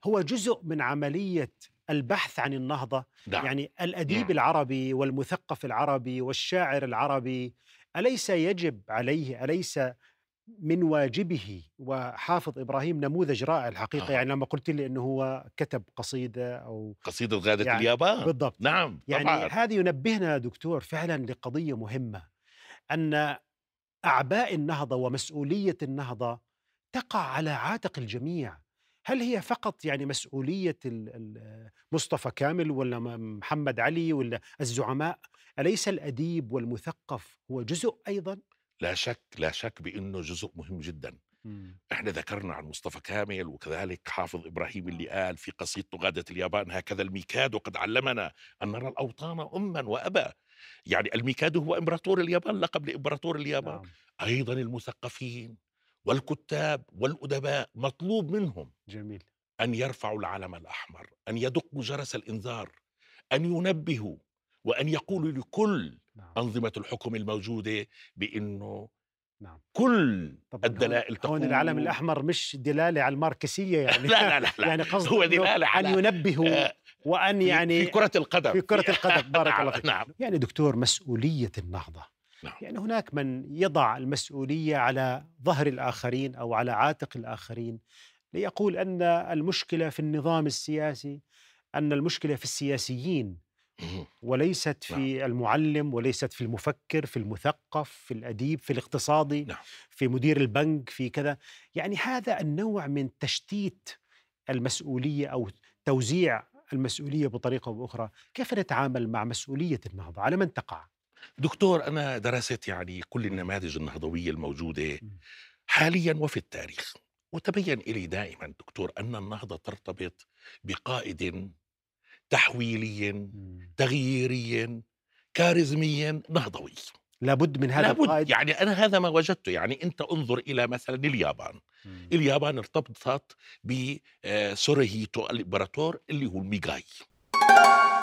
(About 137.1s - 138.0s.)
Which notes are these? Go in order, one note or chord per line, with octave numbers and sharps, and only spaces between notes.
C#6
G#5
G5
F5
C#6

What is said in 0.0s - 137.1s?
هو جزء من عملية البحث عن النهضة. نعم. يعني الأديب نعم. العربي والمثقف العربي والشاعر العربي أليس يجب عليه أليس من واجبه؟ وحافظ إبراهيم نموذج رائع الحقيقة. آه. يعني لما قلت لي أنه هو كتب قصيدة أو قصيدة غادة يعني اليابان. بالضبط. نعم يعني طبعا. هذه ينبهنا دكتور فعلا لقضية مهمة أن أعباء النهضة ومسؤولية النهضة تقع على عاتق الجميع. هل هي فقط يعني مسؤولية مصطفى كامل ولا محمد علي ولا الزعماء؟ أليس الأديب والمثقف هو جزء أيضا؟ لا شك لا شك بأنه جزء مهم جدا. إحنا ذكرنا عن مصطفى كامل وكذلك حافظ إبراهيم اللي قال في قصيدته غادة اليابان هكذا الميكادو قد علمنا أن نرى الأوطان اما وابا يعني الميكادو هو إمبراطور اليابان لقب لإمبراطور اليابان. نعم. أيضا المثقفين. والكتاب والأدباء مطلوب منهم جميل. أن يرفعوا العلم الأحمر أن يدقوا جرس الإنذار أن ينبهوا وأن يقولوا لكل نعم. أنظمة الحكم الموجودة بأنه نعم. كل الدلائل هون تقول العلم الأحمر مش دلالة على الماركسية يعني. لا لا لا, لا. يعني قصده هو أن على ينبهوا آه، وأن في- يعني في كرة القدم. في كرة القدم. بارك الله فيك. نعم. يعني دكتور مسؤولية النهضة. نعم. يعني هناك من يضع المسؤولية على ظهر الآخرين أو على عاتق الآخرين. ليقول أن المشكلة في النظام السياسي أن المشكلة في السياسيين. وليست في المعلم وليست في المفكر في المثقف في الأديب في الاقتصادي نعم. في مدير البنك في كذا. يعني هذا النوع من تشتيت المسؤولية أو توزيع المسؤولية بطريقة أو بأخرى. كيف نتعامل مع مسؤولية النهضة على من تقع؟ دكتور أنا درست يعني كل النماذج النهضوية الموجودة م. حاليا وفي التاريخ. وتبين إلي دائما دكتور أن النهضة ترتبط بقائد تحويلي تغييري كاريزمي نهضوي. لابد من هذا لابد. القائد. يعني أنا هذا ما وجدته. يعني أنت انظر إلى مثلا اليابان. مم. اليابان ارتبطت موتسوهيتو الإمبراطور اللي هو الميجي